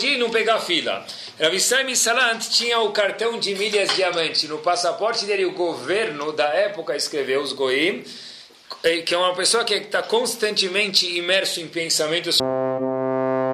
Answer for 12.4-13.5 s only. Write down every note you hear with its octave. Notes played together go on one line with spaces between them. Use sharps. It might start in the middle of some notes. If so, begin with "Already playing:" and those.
Already playing: C3
C3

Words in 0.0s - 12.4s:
ir e não pegar fila. Rav Israel Salant tinha o cartão de milhas diamante. No passaporte dele, o governo da época escreveu, os goim, eh, que é uma pessoa que está constantemente imerso em pensamentos